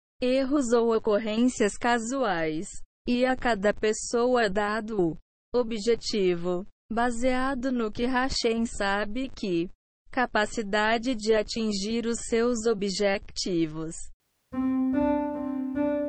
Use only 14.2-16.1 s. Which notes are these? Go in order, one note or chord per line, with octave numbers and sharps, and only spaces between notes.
C4
D4
C4
D4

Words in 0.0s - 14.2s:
Erros ou ocorrências casuais. E a cada pessoa dado o objetivo, baseado no que Hashem sabe que capacidade de atingir os seus objetivos.